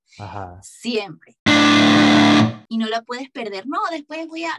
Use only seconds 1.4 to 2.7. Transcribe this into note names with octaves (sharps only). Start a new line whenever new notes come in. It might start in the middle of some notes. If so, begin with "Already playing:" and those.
A2 D4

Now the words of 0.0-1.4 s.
Ajá. Siempre.